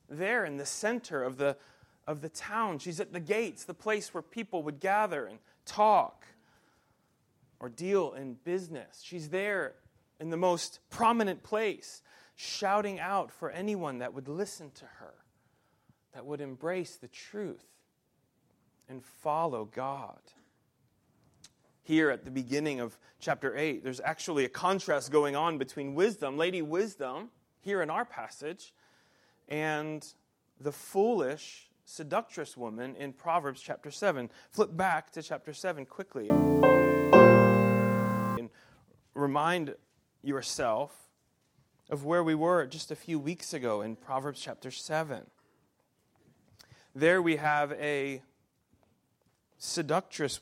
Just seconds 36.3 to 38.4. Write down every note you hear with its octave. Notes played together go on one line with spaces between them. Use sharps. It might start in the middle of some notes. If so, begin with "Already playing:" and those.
Already playing: F2 D3 A3 D5
C5
A#2 G3 A#3 C5